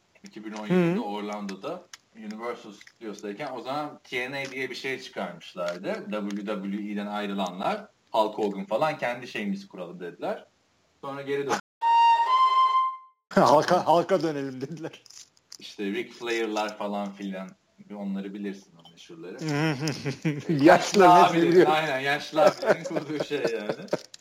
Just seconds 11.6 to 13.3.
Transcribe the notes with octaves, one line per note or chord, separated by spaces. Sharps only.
A#5
C6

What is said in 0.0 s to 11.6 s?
2017'de Hı. Orlando'da. Universal Studios'dayken o zaman TNA diye bir şey çıkarmışlardı. WWE'den ayrılanlar Hulk Hogan falan kendi şeyimizi kuralım dediler. Sonra geri döndüler.